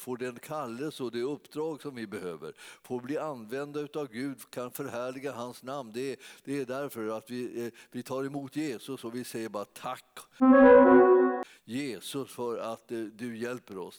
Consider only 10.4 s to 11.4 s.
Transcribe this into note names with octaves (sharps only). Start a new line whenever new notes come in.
C4
C#5
B4
C4
F#4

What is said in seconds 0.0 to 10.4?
Får den kallelse och det uppdrag som vi behöver. Får bli använda av Gud, kan förhärliga hans namn. Det är, det är därför att vi, eh, vi tar emot Jesus och vi säger bara tack